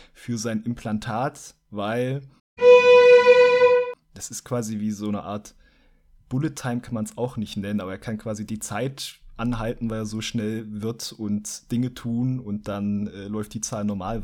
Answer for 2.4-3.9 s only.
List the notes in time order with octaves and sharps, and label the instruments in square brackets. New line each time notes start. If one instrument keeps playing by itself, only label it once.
[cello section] B4